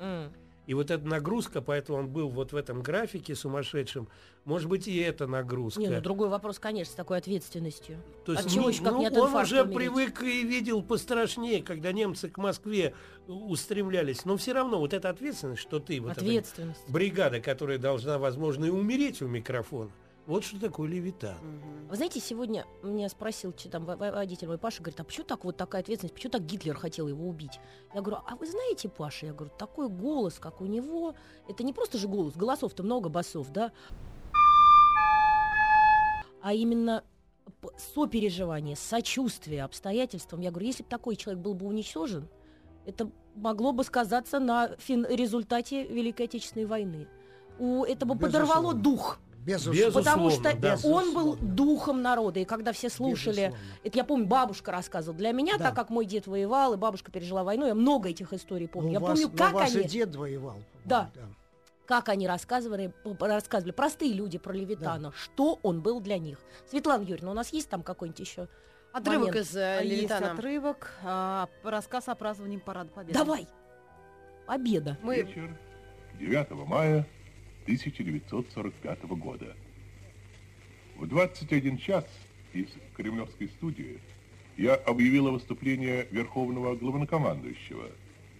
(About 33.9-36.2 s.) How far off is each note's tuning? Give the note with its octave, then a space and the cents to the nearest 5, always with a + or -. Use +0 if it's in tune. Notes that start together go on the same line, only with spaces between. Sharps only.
D6 +25
A5 -45
A5 -45